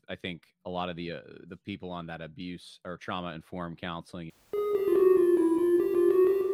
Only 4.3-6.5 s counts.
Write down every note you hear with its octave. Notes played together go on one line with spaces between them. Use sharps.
G#4
G4
F4
F#4
F4
E4
F4
G4
F4
F#4
G4